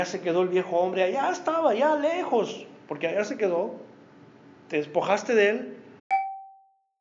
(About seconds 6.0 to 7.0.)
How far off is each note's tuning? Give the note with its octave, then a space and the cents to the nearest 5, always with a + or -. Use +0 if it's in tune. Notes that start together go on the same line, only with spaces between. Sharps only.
G5 -15